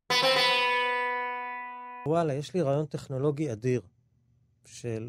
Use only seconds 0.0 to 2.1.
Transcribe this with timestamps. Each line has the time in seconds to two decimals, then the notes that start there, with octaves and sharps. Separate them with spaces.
0.10 B3
0.22 C4
0.36 B3